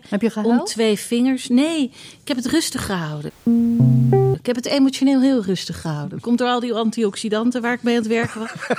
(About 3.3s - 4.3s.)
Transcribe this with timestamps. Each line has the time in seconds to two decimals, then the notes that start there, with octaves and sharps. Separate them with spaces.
3.47 A#3
3.80 C3
4.13 G4